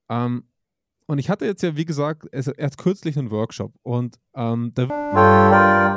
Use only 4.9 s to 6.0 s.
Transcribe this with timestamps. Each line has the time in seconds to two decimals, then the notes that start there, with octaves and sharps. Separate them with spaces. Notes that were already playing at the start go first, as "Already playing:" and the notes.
Already playing: D4
5.14 G2 F4 A4 C#5 G5
5.51 F4 A#4 D5 G5